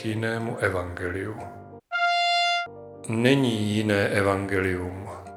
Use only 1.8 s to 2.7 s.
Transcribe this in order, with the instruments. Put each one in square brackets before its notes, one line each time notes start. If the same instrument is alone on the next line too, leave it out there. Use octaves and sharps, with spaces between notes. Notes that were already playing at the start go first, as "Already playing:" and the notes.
[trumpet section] F5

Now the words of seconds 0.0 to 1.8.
jinému evangeliu.